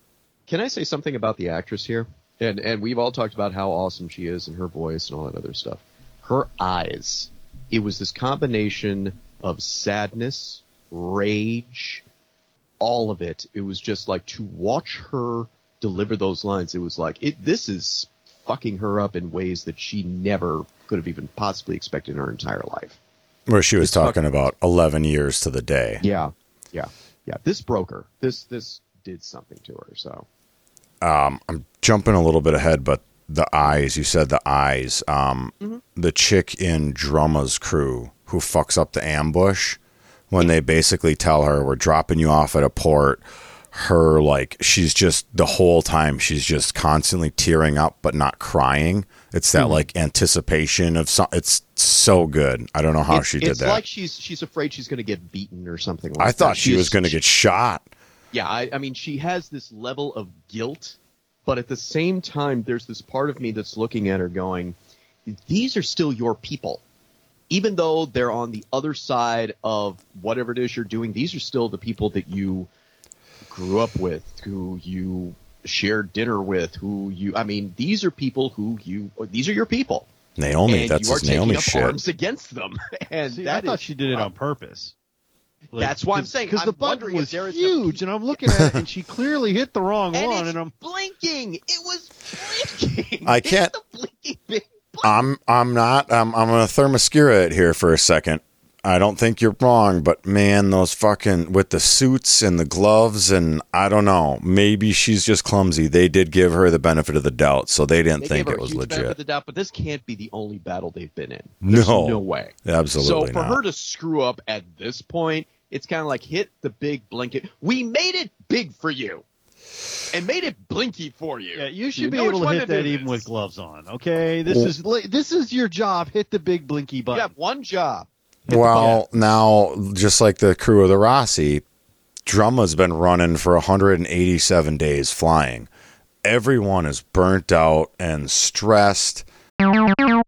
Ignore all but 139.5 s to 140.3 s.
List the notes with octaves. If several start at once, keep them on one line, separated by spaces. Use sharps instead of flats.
G3
A3
G3
C#4
A#3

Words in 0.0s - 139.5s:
Can I say something about the actress here? And and we've all talked about how awesome she is and her voice and all that other stuff. Her eyes. It was this combination of sadness, rage, all of it. It was just like to watch her deliver those lines. It was like it. This is fucking her up in ways that she never could have even possibly expected in her entire life. Where she was It's fuck- talking about eleven years to the day. Yeah, yeah, yeah. This broke her. This this did something to her. So I'm jumping a little bit ahead, but the eyes. You said the eyes. Um, The chick in Drummer's crew who fucks up the ambush when they basically tell her we're dropping you off at a port. Her like she's just the whole time she's just constantly tearing up but not crying. It's that hmm. like anticipation of some. It's so good. I don't know how it's, she did that. it's that. like she's she's afraid she's going to get beaten or something. like I that. thought she She's- was going to get shot. Yeah, I, I mean, she has this level of guilt, but at the same time, there's this part of me that's looking at her going, "These are still your people." Even though they're on the other side of whatever it is you're doing, these are still the people that you grew up with, who you shared dinner with, who you. I mean, these are people who you. These are your people, Naomi, and that's you are his Naomi taking up shit. arms against them. And See, that I thought is- she did it on purpose. That's why I'm saying, because the button wondering if was there is a- huge, and I'm looking at it, and she clearly hit the wrong and one, it's and I'm blinking. It was blinking. I can't- the blinking big I'm I'm not I'm I'm gonna thermoscura it here for a second. I don't think you're wrong, but man, those fucking with the suits and the gloves and I don't know. Maybe she's just clumsy. They did give her the benefit of the doubt, so they didn't They think it was a benefit of legit. the doubt, but this can't be the only battle they've been in. There's No. no way. Absolutely so for not. her to screw up at this point, it's kind of like hit the big blinking. We made it big for you, and made it blinky for you. yeah, you should be able to hit do that even with gloves on. Okay, this is this is your job. Hit the big blinky You button. have one job. Hit well, now just like the crew of the Rossi, Drummer's been running for 187 days flying. Everyone is burnt out and stressed